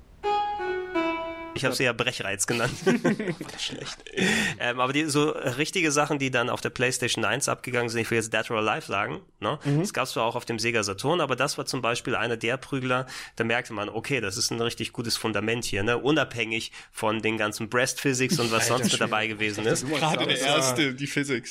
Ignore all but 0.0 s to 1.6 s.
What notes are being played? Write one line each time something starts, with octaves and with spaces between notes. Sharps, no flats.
G#4
F#4
E4